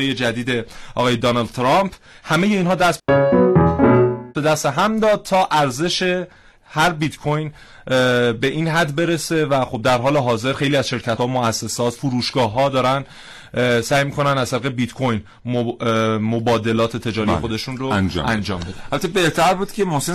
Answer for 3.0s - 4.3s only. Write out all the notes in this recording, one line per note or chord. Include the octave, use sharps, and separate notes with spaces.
C#3 C#5
F#3 B3
E2
B2 A3 C#4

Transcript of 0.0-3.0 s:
های جدید آقای دانالد ترامپ همه اینها دست